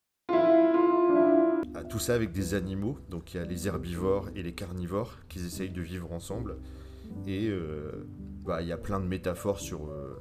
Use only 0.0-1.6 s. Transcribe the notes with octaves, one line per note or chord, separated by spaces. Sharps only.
F4
E4
F4
D4
E4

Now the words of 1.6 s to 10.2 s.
tout ça avec des animaux, donc il y a les herbivores et les carnivores qui essayent de vivre ensemble. Et bah, il y a plein de métaphores sur